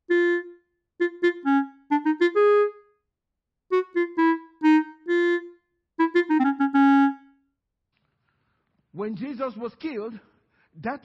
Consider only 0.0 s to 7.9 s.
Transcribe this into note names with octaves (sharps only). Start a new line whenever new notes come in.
F4
F4
F4
C#4
D4
D#4
F4
G#4
F#4
F4
E4
D#4
F4
E4
F4
D#4
C4
C#4
C#4
C#4